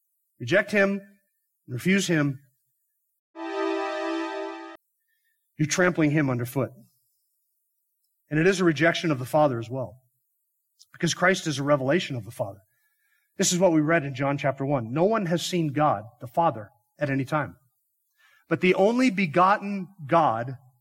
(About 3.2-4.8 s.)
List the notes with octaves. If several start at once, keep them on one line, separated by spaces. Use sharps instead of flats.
E4 G4 D#5 A5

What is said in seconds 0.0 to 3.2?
Reject Him, refuse Him,